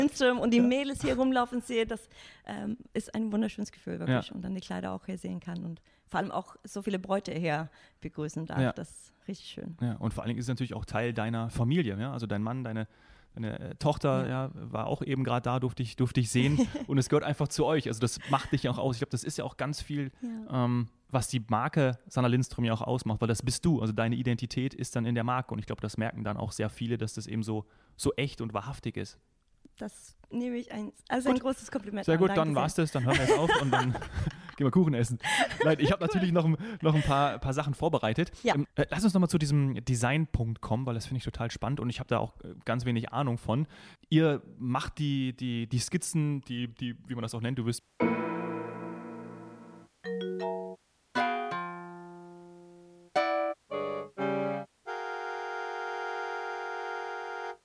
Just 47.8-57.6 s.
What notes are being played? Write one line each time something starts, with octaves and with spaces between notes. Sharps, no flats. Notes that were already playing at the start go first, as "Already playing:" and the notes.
A#1 A3 A#3 E4 B4 C#7
F#3 A#4
F#4
A#4 E5 G#5 A#5
B3 F#4 G#4 E5 F5 G5
F3
E4 D5 F#5
G2 D3 G#3 G#4 C#5 D5
C#3 G3
F#4 G#4 A#4 F5 G5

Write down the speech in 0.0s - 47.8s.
Lindström und die Ja. Mädels hier rumlaufen sehe, das ähm, ist ein wunderschönes Gefühl, wirklich. Ja. Und dann die Kleider auch hier sehen kann und vor allem auch so viele Bräute hier begrüßen darf. Ja. Das ist richtig schön. Ja, und vor allen Dingen ist es natürlich auch Teil deiner Familie, ja. Also dein Mann, deine, deine äh, Tochter, ja. war auch eben gerade da, durfte ich, durfte ich sehen. und es gehört einfach zu euch. Also das macht dich auch aus. Ich glaube, das ist ja auch ganz viel, Ja. ähm, was die Marke Sanna Lindström ja auch ausmacht, weil das bist du. Also deine Identität ist dann in der Marke. Und ich glaube, das merken dann auch sehr viele, dass das eben so, so echt und wahrhaftig ist. Das nehme ich ein, also ein großes Kompliment. Sehr an. gut, Danke dann sehr. war's das, dann hören wir jetzt auf und dann gehen wir Kuchen essen. Nein, ich habe natürlich noch, ein- noch ein paar, paar Sachen vorbereitet. Ja. Ähm, äh, lass uns nochmal zu diesem Designpunkt kommen, weil das finde ich total spannend und ich habe da auch äh, ganz wenig Ahnung von. Ihr macht die, die, die Skizzen, die, die, wie man das auch nennt, du wirst